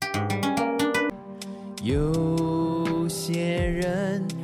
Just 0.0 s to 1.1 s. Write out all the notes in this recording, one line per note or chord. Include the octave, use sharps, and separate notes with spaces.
G4
G#2
G3
C#4
A#3
D4
B4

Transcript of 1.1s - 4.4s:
有些人